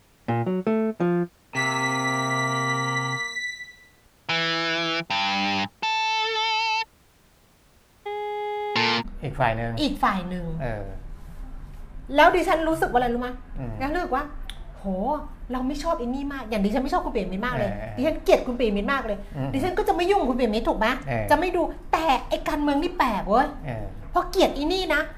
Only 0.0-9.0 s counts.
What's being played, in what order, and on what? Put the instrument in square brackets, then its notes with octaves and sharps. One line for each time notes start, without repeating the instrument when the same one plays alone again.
[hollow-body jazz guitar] A#2
F#3
A3
F3
[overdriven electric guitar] C3 [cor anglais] A#3 [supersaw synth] B6
[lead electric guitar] E3
G2
A4
[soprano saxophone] G#4
[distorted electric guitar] A#2 [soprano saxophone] A4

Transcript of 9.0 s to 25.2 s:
อีกฝ่ายหนึ่งอีกฝ่ายหนึ่งเออแล้วดิฉันรู้สึกว่าอะไรรู้ไหมอืมดิฉันรู้สึกว่าโหเราไม่ชอบอีนี่มาก อย่างดิฉันไม่ชอบคุณปิยมิตรมากเลยเออดิฉันเกลียดคุณปิยมิตรมากเลยอืมดิฉันก็จะไม่ยุ่งกับคุณปิยมิตรถูกไหมเออจะไม่ดูแต่ไอ้การเมืองนี่แปลกเว้ยเออเพราะเกลียดอีนี่นะ